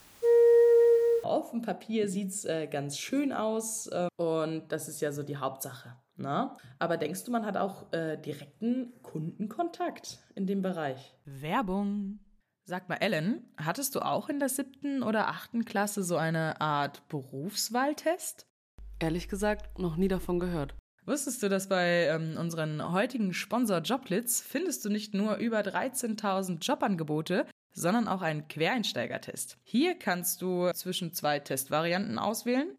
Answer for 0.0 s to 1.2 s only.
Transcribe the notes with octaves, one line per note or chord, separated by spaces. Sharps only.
A#4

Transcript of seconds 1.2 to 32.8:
Auf dem Papier sieht es äh, ganz schön aus äh, und das ist ja so die Hauptsache. Ne? Aber denkst du, man hat auch äh, direkten Kundenkontakt in dem Bereich? Werbung. Sag mal, Ellen, hattest du auch in der siebten oder achten Klasse so eine Art Berufswahltest? Ehrlich gesagt, noch nie davon gehört. Wusstest du, dass bei ähm, unseren heutigen Sponsor Joblitz findest du nicht nur über 13.000 Jobangebote, sondern auch einen Quereinsteigertest. Hier kannst du zwischen zwei Testvarianten auswählen.